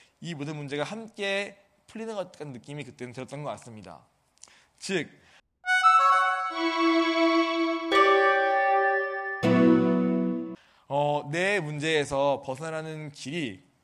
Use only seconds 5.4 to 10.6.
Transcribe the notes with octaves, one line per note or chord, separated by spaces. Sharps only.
F#5
E6
C#5
F#5
E4 C#6
G4 C#5 D5 A6
F#3 B3 E4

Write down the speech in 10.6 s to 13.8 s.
어, 내 문제에서 벗어나는 길이